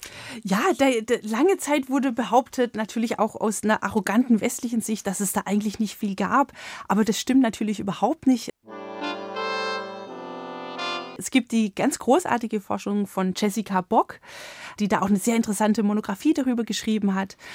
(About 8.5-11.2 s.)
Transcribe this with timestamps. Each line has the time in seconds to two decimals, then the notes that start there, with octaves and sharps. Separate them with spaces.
8.66 A2 G3 D4
9.01 D4 F4
9.36 A4 C5
10.07 C3 F3 B3 D4
10.77 D4 F4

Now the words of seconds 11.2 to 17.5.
Es gibt die ganz großartige Forschung von Jessica Bock, die da auch eine sehr interessante Monographie darüber geschrieben hat.